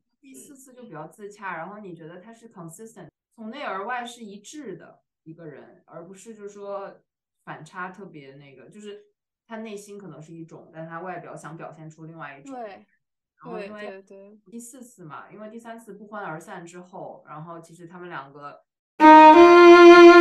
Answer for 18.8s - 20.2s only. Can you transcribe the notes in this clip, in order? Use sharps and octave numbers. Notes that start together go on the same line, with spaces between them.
D#4
F4